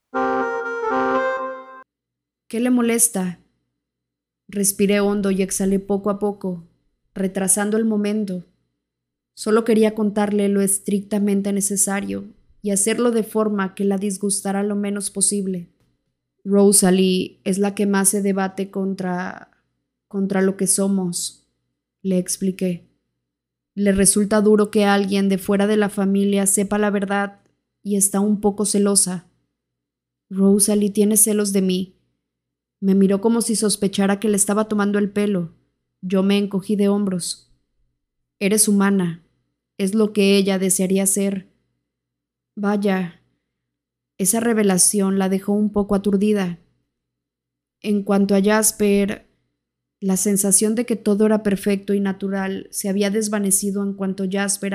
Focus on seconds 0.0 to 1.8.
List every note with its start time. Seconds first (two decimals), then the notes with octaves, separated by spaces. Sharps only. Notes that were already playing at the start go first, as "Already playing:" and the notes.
0.14 C4 G4 A#4
0.40 A#4
0.64 A#4
0.82 A4
0.90 C4 G4 A#4
1.14 C5